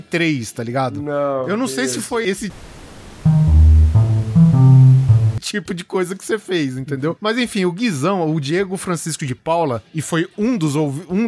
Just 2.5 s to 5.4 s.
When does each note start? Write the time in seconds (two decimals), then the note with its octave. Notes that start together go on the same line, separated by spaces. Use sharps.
3.25 D#3
3.47 D#2
3.95 A2
4.36 E3
4.53 C3
5.09 A2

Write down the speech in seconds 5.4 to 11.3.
tipo de coisa que você fez, entendeu? Mas enfim, o Guizão, o Diego Francisco de Paula, e foi um dos um